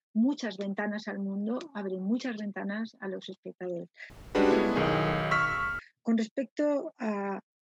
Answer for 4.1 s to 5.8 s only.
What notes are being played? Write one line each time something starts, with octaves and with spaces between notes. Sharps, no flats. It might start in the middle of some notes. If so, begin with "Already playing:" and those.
G3 G#3 C#4 D4 F#4 B4
G#3 A3 B3 E4
B1 D#3 G#4
C#6 E6 F6 B6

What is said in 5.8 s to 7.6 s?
Con respecto a